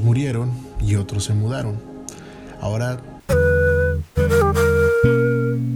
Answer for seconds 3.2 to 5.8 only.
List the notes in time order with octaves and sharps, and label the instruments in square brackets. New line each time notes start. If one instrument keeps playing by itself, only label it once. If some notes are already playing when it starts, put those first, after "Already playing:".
[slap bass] E2 D3 G3 [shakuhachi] B4 C#5
[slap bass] E2 D3 G3 [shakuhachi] B4
[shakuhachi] A#4
G4
A#4
[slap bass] B2 A#3 C#4